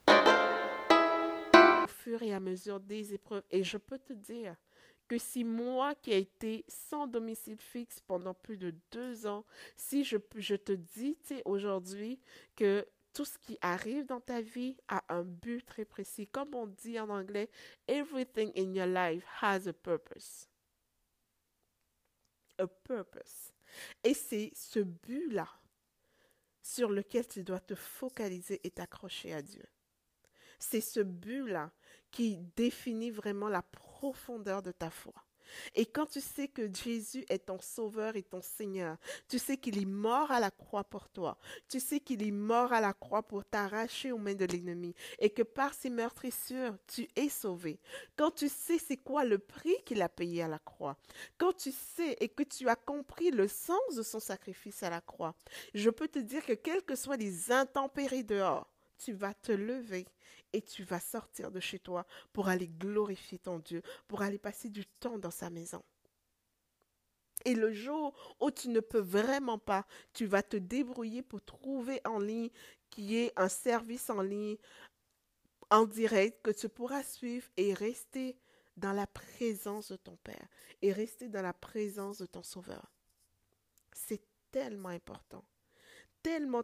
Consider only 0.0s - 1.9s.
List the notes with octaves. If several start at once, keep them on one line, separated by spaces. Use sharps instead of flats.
F#3 G#3 F4 C5 D5
A4 C5 E5 F5
E4 G#4 E5
E4 F4 G4 E5 F#5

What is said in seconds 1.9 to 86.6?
fur et à mesure des épreuves, et je peux te dire que si moi qui ai été sans domicile fixe pendant plus de deux ans, si je, je te dis aujourd'hui que tout ce qui arrive dans ta vie a un but très précis. Comme on dit en anglais, everything in your life has a purpose. A purpose. Et c'est ce but-là sur lequel tu dois te focaliser et t'accrocher à Dieu. C'est ce but-là qui définit vraiment la profondeur de ta foi. Et quand tu sais que Jésus est ton sauveur et ton Seigneur, tu sais qu'il est mort à la croix pour toi, tu sais qu'il est mort à la croix pour t'arracher aux mains de l'ennemi. Et que par ses meurtrissures, tu es sauvé. Quand tu sais c'est quoi le prix qu'il a payé à la croix, quand tu sais et que tu as compris le sens de son sacrifice à la croix, je peux te dire que quelles que soient les intempéries dehors, tu vas te lever et tu vas sortir de chez toi pour aller glorifier ton Dieu, pour aller passer du temps dans sa maison. Et le jour où tu ne peux vraiment pas, tu vas te débrouiller pour trouver en ligne qui est un service en ligne en direct que tu pourras suivre et rester dans la présence de ton Père et rester dans la présence de ton Sauveur. C'est tellement important tellement,